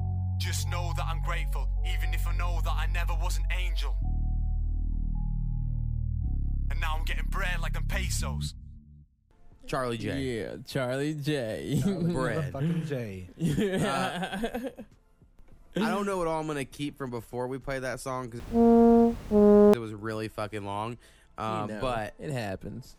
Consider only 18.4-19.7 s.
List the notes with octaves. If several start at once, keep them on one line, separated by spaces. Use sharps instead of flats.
A#3
G#3